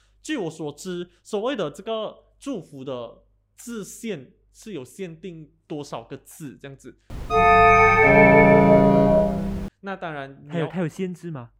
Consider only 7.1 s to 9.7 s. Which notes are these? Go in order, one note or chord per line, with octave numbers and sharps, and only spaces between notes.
G#1 F#3 A4 F5 G5 D#6
C#3 E3 G3 D#5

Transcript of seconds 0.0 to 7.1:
据我所知，所谓的这个祝福的自限是有限定多少个字这样子。